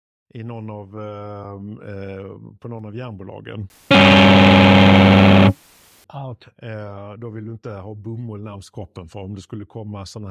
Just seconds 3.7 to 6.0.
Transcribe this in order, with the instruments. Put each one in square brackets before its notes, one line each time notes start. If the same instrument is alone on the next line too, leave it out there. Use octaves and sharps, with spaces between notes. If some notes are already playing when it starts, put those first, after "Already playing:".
[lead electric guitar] G2 C#4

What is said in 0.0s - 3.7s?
i någon av, eh, på någon av järnbolagen.